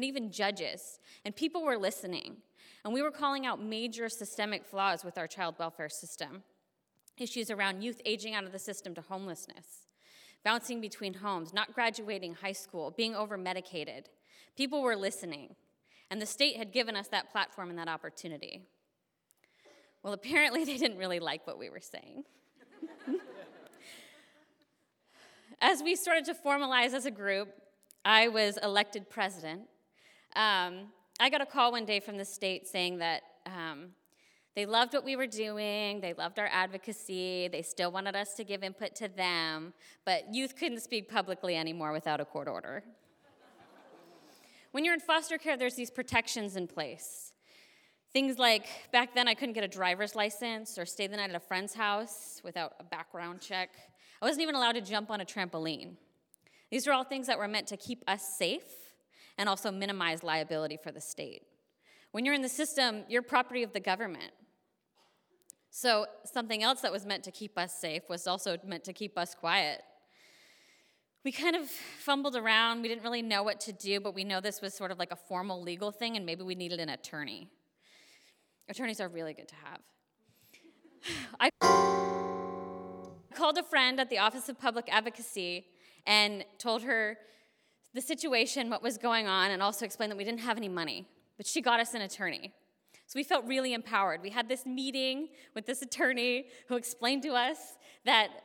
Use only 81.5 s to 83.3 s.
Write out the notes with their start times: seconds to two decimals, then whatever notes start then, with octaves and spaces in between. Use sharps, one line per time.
81.62 F#2 A2 F4 G4 B5